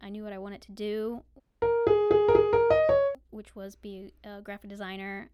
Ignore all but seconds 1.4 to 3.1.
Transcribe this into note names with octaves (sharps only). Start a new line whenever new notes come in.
A#4
G#4
G#4
A#4
G#4
A#4
D#5
C#5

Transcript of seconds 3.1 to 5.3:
which was be a graphic designer.